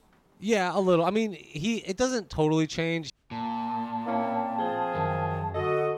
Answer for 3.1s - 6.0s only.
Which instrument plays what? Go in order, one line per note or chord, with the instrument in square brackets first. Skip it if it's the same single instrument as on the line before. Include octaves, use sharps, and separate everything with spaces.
[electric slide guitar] A#2 [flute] A5
[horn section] A#3 C#4 E4 [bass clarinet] C4
[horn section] F3 G#4
[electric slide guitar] F#2 [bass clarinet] D#3
[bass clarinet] D3 [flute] F#4 [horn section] A4 D#5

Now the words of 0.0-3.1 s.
Yeah, a little. I mean, he it doesn't totally change.